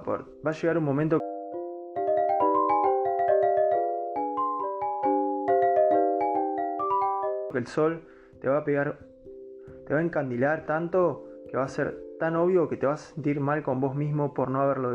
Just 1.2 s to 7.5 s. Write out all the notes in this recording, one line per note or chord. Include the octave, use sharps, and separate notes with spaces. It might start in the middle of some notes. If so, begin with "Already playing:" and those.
Already playing: D#4 B4 D5 F5
F4 C5
D#4 G4 D5 F5
D#5
F5
G5
D#4 G4 B4 D5 B5
C6
G#5
G4 C5 G5
F5
F5
G4 D5 D#5
F5
D#5
F4 G#4 B4 D5 F5
D4 G#4 B4 G#5
C6
G4 D5 B5
G#5
D4 G4 C5 G#5
G4 C5 F5
F5
D#5
D#4 G4 B4 D5 F5
G#5
D#4 G4 C5 G5
F5
G4 D5 D6
B5
G5
G4 C5 D#5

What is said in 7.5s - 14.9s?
que el sol te va a pegar, te va a encandilar tanto que va a ser tan obvio que te vas a sentir mal con vos mismo por no haberlo